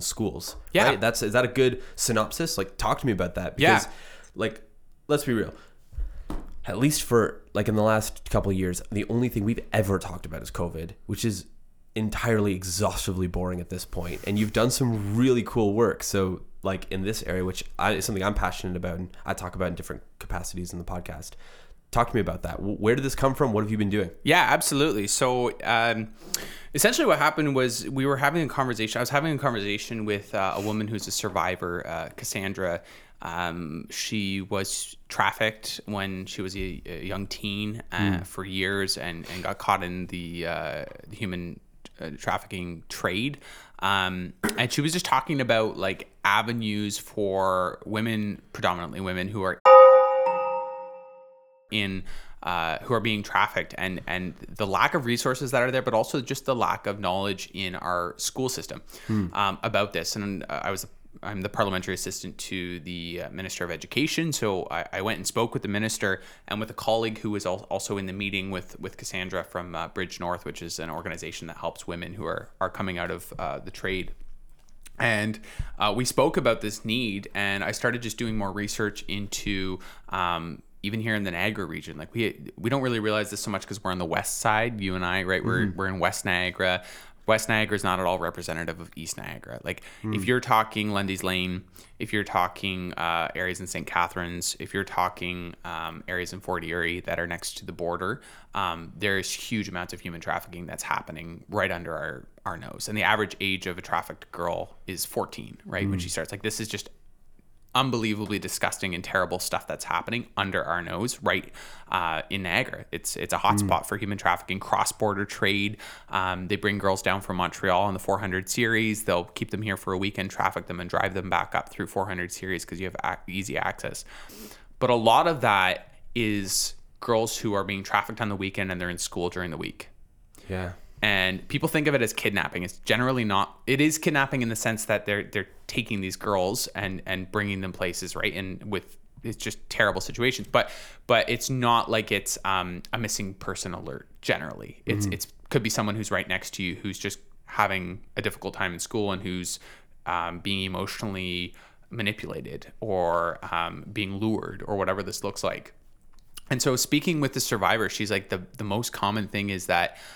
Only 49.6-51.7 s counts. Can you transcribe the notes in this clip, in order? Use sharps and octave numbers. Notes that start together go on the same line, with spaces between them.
C5 E5 G5 G#5 B5 D#6
A#5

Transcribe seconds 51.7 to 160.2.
in uh, who are being trafficked and and the lack of resources that are there, but also just the lack of knowledge in our school system um, about this. And uh, I was I'm the parliamentary assistant to the uh, Minister of Education, so I, I went and spoke with the minister and with a colleague who was al- also in the meeting with with Cassandra from uh, Bridge North, which is an organization that helps women who are are coming out of uh, the trade and uh, we spoke about this need and i started just doing more research into um, even here in the niagara region. Like we we don't really realize this so much because we're on the west side you and i right? We're, we're in west niagara west niagara is not at all representative of east niagara. Like if you're talking lundy's lane if you're talking uh, areas in st catharines if you're talking um, areas in fort erie that are next to the border um, there's huge amounts of human trafficking that's happening right under our our nose. And the average age of a trafficked girl is 14 right when she starts. Like this is just unbelievably disgusting and terrible stuff that's happening under our nose right uh, in Niagara. It's it's a hotspot for human trafficking, cross border trade. Um, they bring girls down from Montreal in the 400 series. They'll keep them here for a weekend, traffic them, and drive them back up through 400 series because you have ac- easy access. But a lot of that is girls who are being trafficked on the weekend and they're in school during the week Yeah. And people think of it as kidnapping. It's generally not. It is kidnapping in the sense that they're they're taking these girls and and bringing them places, right? And with it's just terrible situations. But but it's not like it's um, a missing person alert. Generally, it's it's could be someone who's right next to you who's just having a difficult time in school and who's um, being emotionally manipulated or um, being lured or whatever this looks like. And so, speaking with the survivor, she's like the the most common thing is that